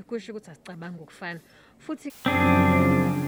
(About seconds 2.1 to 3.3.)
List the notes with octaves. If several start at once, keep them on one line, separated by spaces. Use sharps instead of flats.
F#2 C#3 F3 C4 D4 G#4